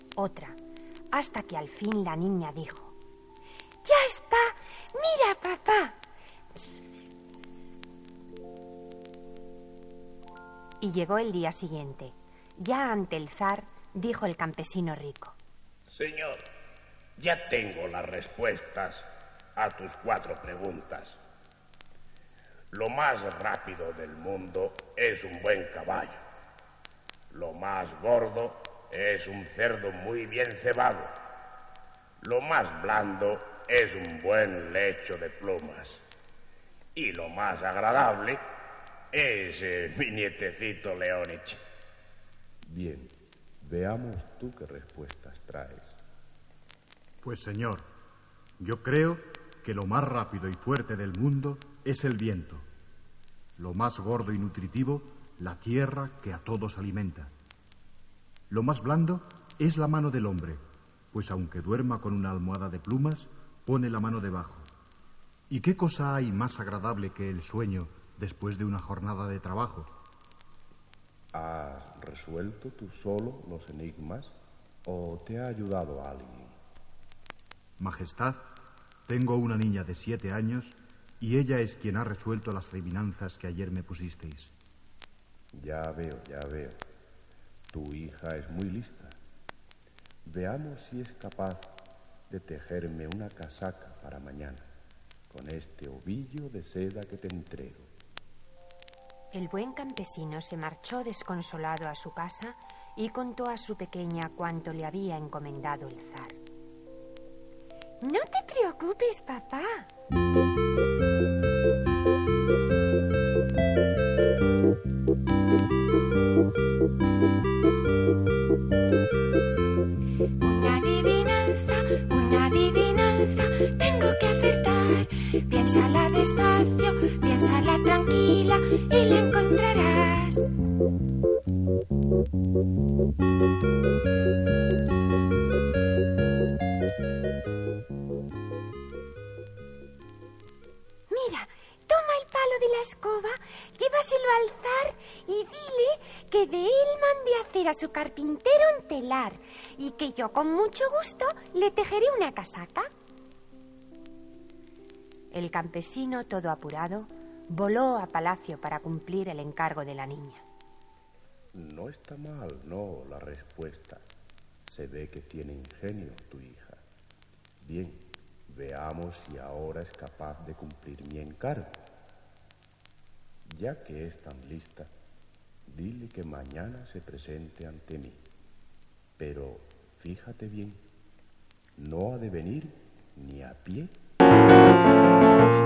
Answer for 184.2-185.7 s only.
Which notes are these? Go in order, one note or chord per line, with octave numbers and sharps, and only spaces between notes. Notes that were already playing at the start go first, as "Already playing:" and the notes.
Already playing: F3 A#3 C#4 F#4
A2
F3 A#3 C#4 F#4
F3
A3 C#4
F3
A3 C#4
A#2